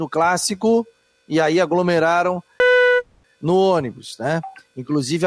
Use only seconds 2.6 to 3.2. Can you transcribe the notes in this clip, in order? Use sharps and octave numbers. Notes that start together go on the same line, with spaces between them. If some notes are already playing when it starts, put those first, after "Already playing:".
Already playing: B4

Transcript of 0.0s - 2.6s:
no clássico e aí aglomeraram